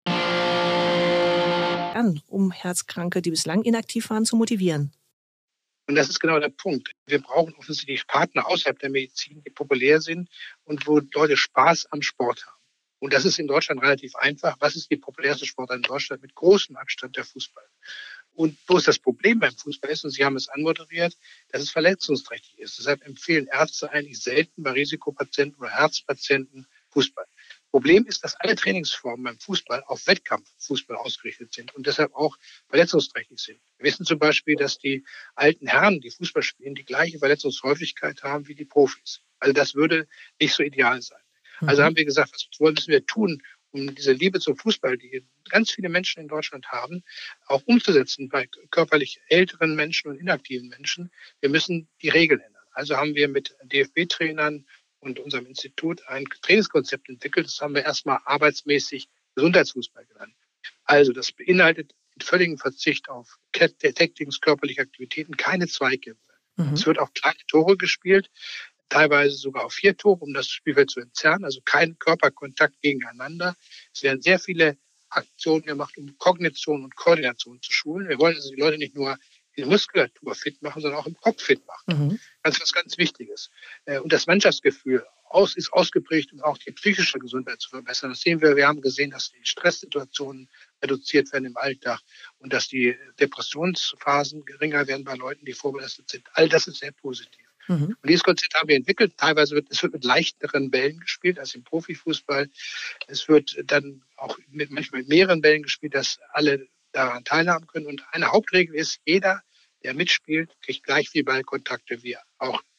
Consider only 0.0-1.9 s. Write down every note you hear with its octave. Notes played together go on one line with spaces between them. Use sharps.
F3 D4